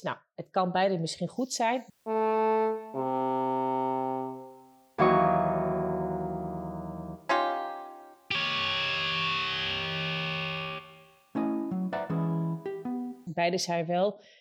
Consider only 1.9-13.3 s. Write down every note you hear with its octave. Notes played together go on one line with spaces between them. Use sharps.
A3
C3
D#2 E3 F#3 D#5 C#6
C#4 D#4 F4 G4
G4 C#5
A3 C#4 E4 D#5
F#3
B4 C5 D5 E5 F#5 A#5
E3 G#3 C#4 E4 G#4
G4
B3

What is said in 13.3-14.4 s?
Beide zijn wel